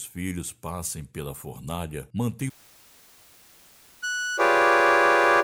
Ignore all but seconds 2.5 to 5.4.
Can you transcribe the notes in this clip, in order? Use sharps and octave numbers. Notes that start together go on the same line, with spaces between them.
F#6
F4 G4 G#4 B4 C#5 D5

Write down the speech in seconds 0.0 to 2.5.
filhos passem pela fornalha, mantém